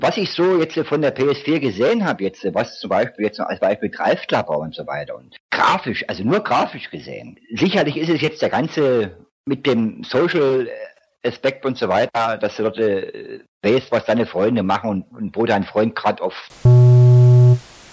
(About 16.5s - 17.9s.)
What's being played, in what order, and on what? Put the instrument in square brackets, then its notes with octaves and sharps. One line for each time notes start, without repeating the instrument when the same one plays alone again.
[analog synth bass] B2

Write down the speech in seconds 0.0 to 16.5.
was ich so jetzt von der PS4 gesehen habe, jetzt was zum Beispiel jetzt noch als Beispiel Greifklapper und so weiter und grafisch, also nur grafisch gesehen. Sicherlich ist es jetzt der ganze mit dem Social Aspekt und so weiter, dass du dort äh, weißt, was deine Freunde machen und, und wo dein Freund gerade auf